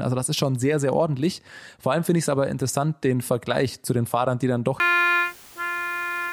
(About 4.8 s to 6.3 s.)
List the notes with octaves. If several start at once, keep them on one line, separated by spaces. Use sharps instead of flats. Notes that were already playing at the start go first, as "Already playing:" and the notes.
Already playing: F4
F4